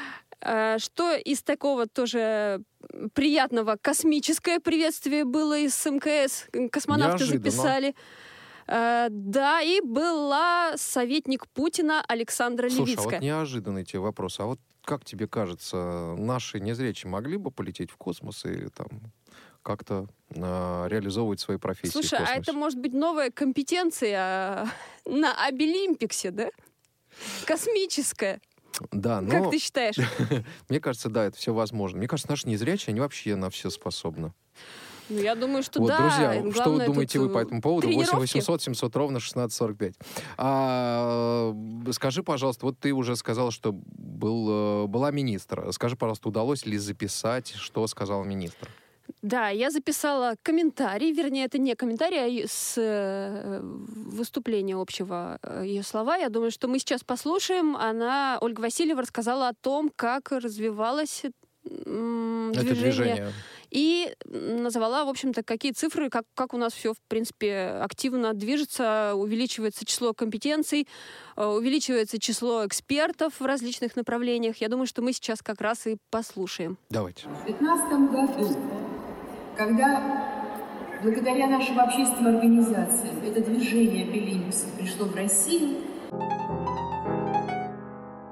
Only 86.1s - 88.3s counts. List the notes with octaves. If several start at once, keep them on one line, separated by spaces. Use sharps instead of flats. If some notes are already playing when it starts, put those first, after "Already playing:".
Already playing: C3 F3 G#3
A5
G#5
A5
E2 C3 F3
B5
A#5
A5
C3 E3 G#3
G5
G#5
F#5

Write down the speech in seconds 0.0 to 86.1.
Э, Что из такого тоже приятного космическое приветствие было из МКС, космонавты Неожиданно. записали. Э, Да, и была советник Путина Александра Слушай, а Левицкая. вот неожиданный тебе вопрос. А вот как тебе кажется, наши незрячие могли бы полететь в космос и там как-то а, реализовывать свои профессии Слушай, а это может быть новая компетенция э, на Обилимпиксе, да? Космическая. Да, но Как ты считаешь? мне кажется, да, это все возможно. Мне кажется, наши незрячие, они вообще на все способны. Ну, я думаю, что вот, да. друзья, что вы Главное думаете вы по э, этому поводу? 8 тренировки. 800 700 ровно 1645. А, э, скажи, пожалуйста, вот ты уже сказал, что был, э, была министр. Скажи, пожалуйста, удалось ли записать, что сказал министр? Да, я записала комментарий, вернее, это не комментарий, а с э, выступления общего э, ее слова. Я думаю, что мы сейчас послушаем. Она, Ольга Васильева, рассказала о том, как развивалось м, Это движение. И назвала, в общем-то, какие цифры, как, как у нас все, в принципе, активно движется, увеличивается число компетенций, э, увеличивается число экспертов в различных направлениях. Я думаю, что мы сейчас как раз и послушаем. Давайте. В 2015 году, когда благодаря нашим общественным организациям это движение Белимс пришло в Россию,